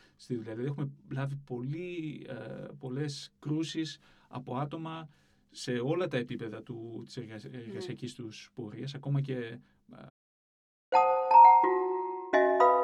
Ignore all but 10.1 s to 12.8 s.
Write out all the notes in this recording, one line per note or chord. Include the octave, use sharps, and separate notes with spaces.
C5 F#5 A5 D#6
A5 A#5
F#5
F4 F#4
C#4 F#4 D#5 E5 G#5
B4 F5 B5 D#6